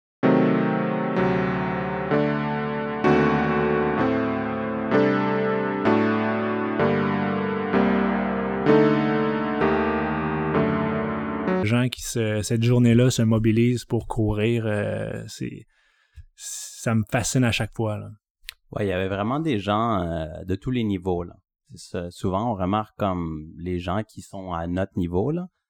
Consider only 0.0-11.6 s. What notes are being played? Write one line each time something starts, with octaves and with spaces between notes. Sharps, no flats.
C3 D#3 F#3 A3 C4
D2 C3 F#3
D3 A3 D4
D#2 D3 A3 C4 F#4
A2 A3 C4
C3 G3 D4 A4
A2 A3 D4 F#4
G2 D3 G3 A#3
C2 C3 G3 A#3
D3 A3 D#4 A4
D#2 D#3 A3 D#4 G4
F#2 D3 A3
F#3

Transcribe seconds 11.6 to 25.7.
gens qui se, cette journée-là se mobilisent pour courir. Euh, c'est, ça me fascine à chaque fois. Là. Ouais, il y avait vraiment des gens euh, de tous les niveaux. Souvent, on remarque comme les gens qui sont à notre niveau là,